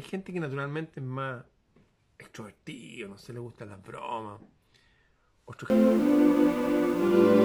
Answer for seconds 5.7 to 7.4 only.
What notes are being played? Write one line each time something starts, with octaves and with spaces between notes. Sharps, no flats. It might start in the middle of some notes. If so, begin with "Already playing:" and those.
Already playing: A3 C4 F4 C5
F3 B3 D4
A2 G3 D4 F4 B4